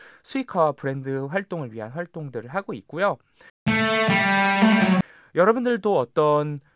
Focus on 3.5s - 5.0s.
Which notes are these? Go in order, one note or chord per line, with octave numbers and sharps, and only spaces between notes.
A3
G3
A3
G3
F#3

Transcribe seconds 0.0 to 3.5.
수익화와 브랜드 활동을 위한 활동들을 하고 있고요.